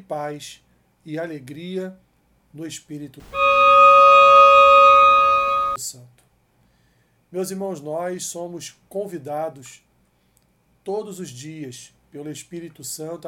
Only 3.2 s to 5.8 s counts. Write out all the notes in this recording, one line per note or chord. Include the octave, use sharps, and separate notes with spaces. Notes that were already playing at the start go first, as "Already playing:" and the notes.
C#5 D#6